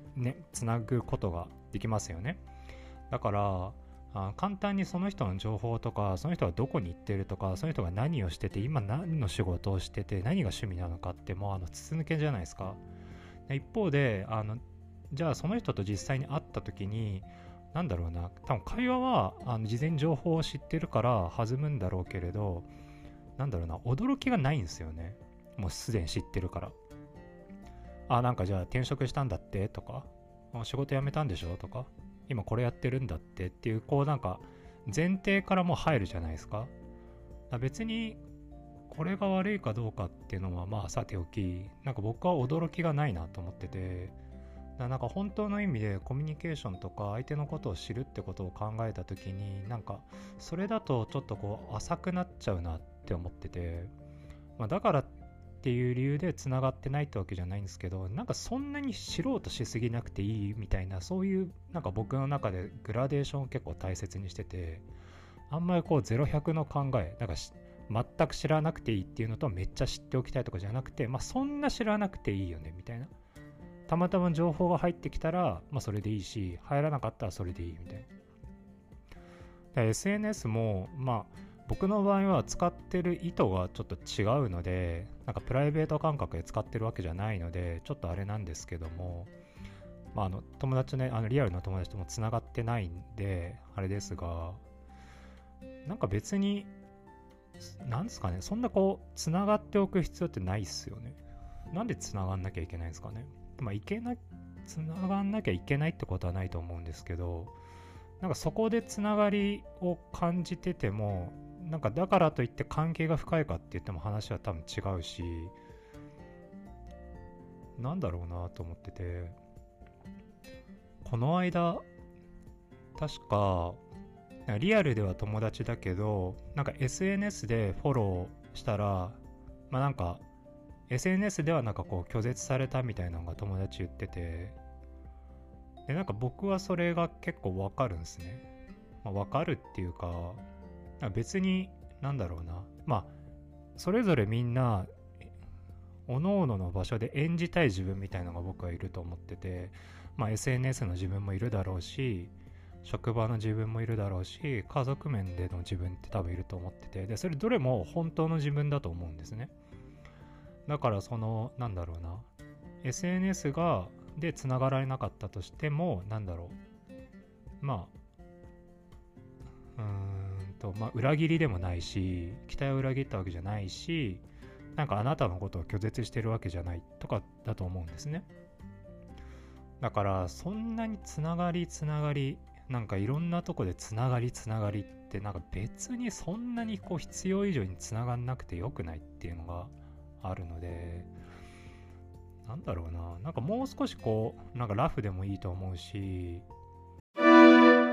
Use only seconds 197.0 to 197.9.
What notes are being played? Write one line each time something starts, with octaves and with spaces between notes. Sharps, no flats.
B3 E4 B4 D5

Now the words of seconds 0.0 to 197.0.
ね、つなぐことができますよね。だから、あ簡単にその人の情報とかその人がどこに行ってるとかその人が何をしてて今何の仕事をしてて何が趣味なのかってもうあの筒抜けじゃないですか一方であのじゃあその人と実際に会った時になんだろうな。多分会話はあの事前情報を知ってるから弾むんだろうけれどなんだろうな。驚きがないんですよね。もうすでに知ってるから。あなんかじゃあ転職したんだって？とか。仕事辞めたんでしょ？とか。今これやってるんだって？っていうこうなんか前提からもう入るじゃないですか。別にこれが悪いかどうかっていうのはまあさておきなんか僕は驚きがないなと思ってて。なんか本当の意味でコミュニケーションとか相手のことを知るってことを考えた時になんかそれだとちょっとこう浅くなっちゃうなって思ってて、まあ、だからっていう理由でつながってないってわけじゃないんですけどなんかそんなに知ろうとしすぎなくていいみたいなそういうなんか僕の中でグラデーションを結構大切にしてて あんまりこう0100の考えなんか 全く知らなくていいっていうのとめっちゃ知っておきたいとかじゃなくてまあそんな知らなくていいよねみたいなたまたま情報が入ってきたらまあそれでいいし入らなかったらそれでいいみたい な SNS もまあ僕の場合は使ってる意図がちょっと違うので、なんかプライベート感覚で使ってるわけじゃないので、ちょっとあれなんですけども、まあ、あの友達ね、あのリアルな友達とも繋がってないんで、あれですが、なんか別に、なんですかね、そんなこう、繋がっておく必要ってないっすよね。なんで繋がんなきゃいけないんですかね。まあ、いけな、繋がんなきゃいけないってことはないと思うんですけど、なんかそこでつながりを感じてても、なんかだからといって関係が深いかって言っても話は多分違うし、なんだろうなと思ってて、この間、確か、リアルでは友達だけど、なんか SNS でフォローしたら、まあなんか、SNS ではなんかこう拒絶されたみたいなのが友達言ってて、で、なんか僕はそれが結構わかるんですね。まあ、わかるっていうか、別に、なんだろうな。まあ、それぞれみんな、各々の場所で演じたい自分みたいのが僕はいると思ってて、まあ SNS の自分もいるだろうし、職場の自分もいるだろうし、家族面での自分って多分いると思ってて、で、それどれも本当の自分だと思うんですね。だからその、なんだろうな。SNS が、で繋がられなかったとしても、なんだろ う。まあ、うーん、と、まあ、裏切りでもないし、期待を裏切ったわけじゃないし、なんかあなたのことを拒絶してるわけじゃないとかだと思うんですね。だから、そんなにつながりつながり、なんかいろんなとこでつながりつながりって、なんか別にそんなにこう必要以上につながんなくてよくないっていうのがあるので、なんだろうな、なんかもう少しこう、なんかラフでもいいと思うし、